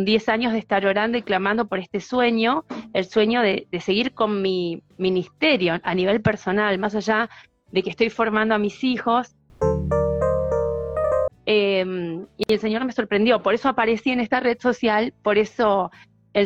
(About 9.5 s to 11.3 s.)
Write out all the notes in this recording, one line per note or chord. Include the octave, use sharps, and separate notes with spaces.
D#2 D3 F#3 A4 C5
A#4 D5
C5 D#5
A#4 D5
D#5
D5
C5 D#5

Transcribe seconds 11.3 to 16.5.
Em, y el Señor me sorprendió, por eso aparecí en esta red social, por eso el